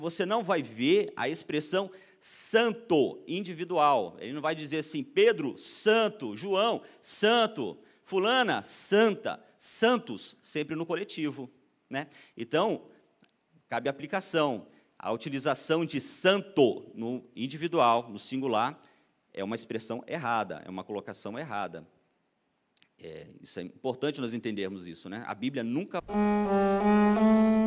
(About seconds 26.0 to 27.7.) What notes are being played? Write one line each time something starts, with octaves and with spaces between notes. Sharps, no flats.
G#3
G3
G#3
A3